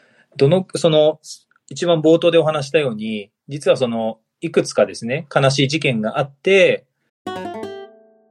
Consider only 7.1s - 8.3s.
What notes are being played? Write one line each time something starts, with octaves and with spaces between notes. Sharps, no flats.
F#4
F#3
F4
A3
G4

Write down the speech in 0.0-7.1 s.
どの、その、一番冒頭でお話したように、実はその、いくつかですね、悲しい事件があって、